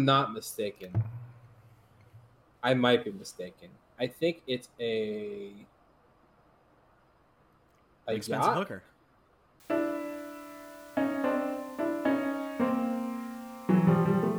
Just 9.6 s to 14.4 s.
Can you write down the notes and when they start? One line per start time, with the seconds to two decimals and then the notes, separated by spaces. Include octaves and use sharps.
9.70 D4 E4
10.97 C#4 D#4
11.24 C4 D4
11.79 D4 E4
12.05 C#4 D#4
12.59 A#3 C4
13.69 E3 F#3
13.87 F3 G3
14.05 F3 G3
14.23 A3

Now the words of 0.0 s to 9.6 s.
not mistaken, I might be mistaken. I think it's a a Expensive yacht. hooker.